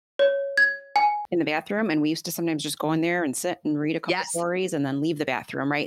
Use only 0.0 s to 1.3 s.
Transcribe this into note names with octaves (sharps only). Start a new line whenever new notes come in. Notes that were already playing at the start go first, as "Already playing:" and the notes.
C#5
G#6
G#5